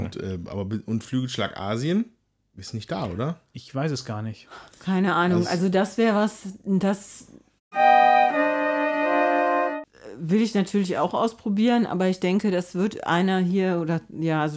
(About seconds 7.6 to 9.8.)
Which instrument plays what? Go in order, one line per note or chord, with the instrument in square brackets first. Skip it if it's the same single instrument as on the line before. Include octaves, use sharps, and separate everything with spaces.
[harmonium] B3 [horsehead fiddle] D#5 G5
[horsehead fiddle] D4 D#5 [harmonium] C5
[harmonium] F4 C5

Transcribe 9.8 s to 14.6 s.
will ich natürlich auch ausprobieren, aber ich denke, das wird einer hier oder ja, also